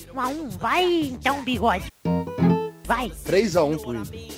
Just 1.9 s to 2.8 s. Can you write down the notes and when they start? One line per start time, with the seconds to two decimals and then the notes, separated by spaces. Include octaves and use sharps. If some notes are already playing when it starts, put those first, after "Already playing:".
2.05 F2 A#4
2.27 B4
2.38 C3 F3 A3 G#4
2.49 A4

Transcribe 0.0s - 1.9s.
Um a um. Vai, então, Bigode.